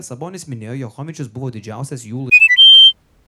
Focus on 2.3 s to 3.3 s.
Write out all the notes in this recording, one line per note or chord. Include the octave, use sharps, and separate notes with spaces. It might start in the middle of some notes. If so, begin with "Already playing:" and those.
D#7
E7
B6
G7